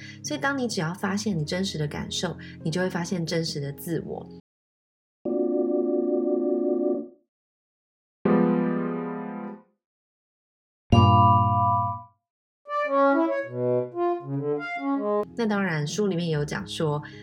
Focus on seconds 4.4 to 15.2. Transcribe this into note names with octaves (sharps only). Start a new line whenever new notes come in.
A#3 C4 D4 F4 F#4 D5
F3 G3 G#3 B3 G4
G2 A#2 F5 B5 D6
D5
C#4
E4
C#5
B2
F4
C#3
D3
F5
C#4
G#3